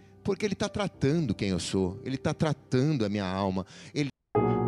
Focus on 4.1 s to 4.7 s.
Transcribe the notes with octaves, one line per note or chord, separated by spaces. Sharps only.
B1 A#2 F#3 G#4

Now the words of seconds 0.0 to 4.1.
Porque Ele está tratando quem eu sou, Ele está tratando a minha alma, Ele